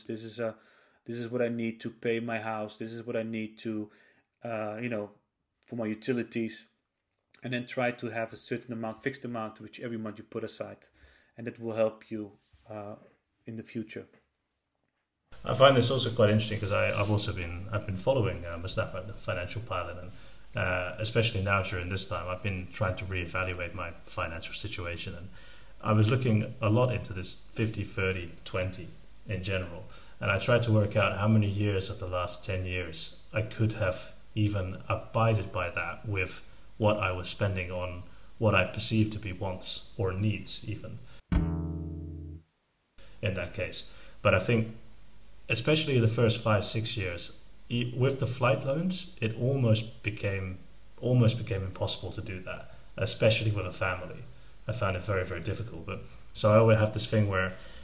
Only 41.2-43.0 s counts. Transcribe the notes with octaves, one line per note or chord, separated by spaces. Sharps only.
E2 D3